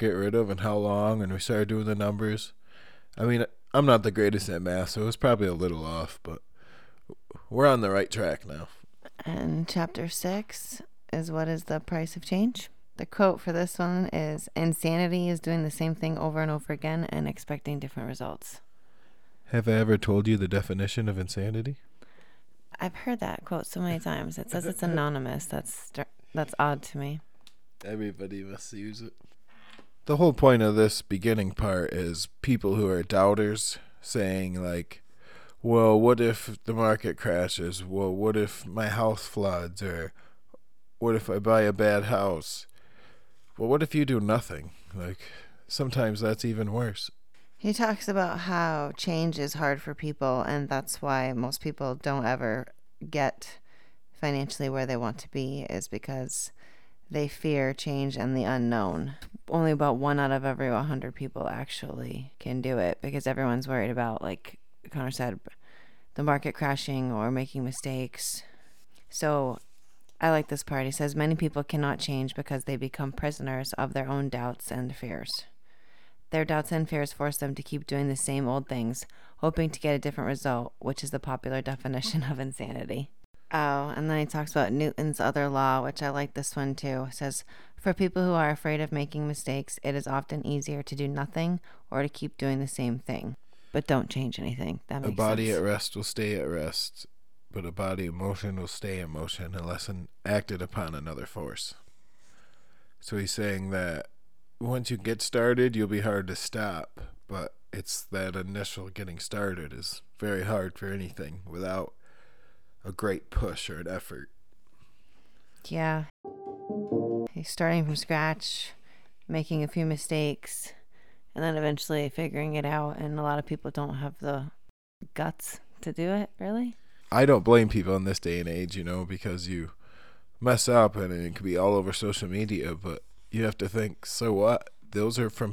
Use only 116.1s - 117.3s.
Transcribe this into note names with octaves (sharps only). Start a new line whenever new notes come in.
G4
G4
G#3
A#2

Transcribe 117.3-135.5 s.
he's starting from scratch, making a few mistakes, and then eventually figuring it out. And a lot of people don't have the guts to do it, really. I don't blame people in this day and age, you know, because you mess up and it can be all over social media, but you have to think, so what? Those are from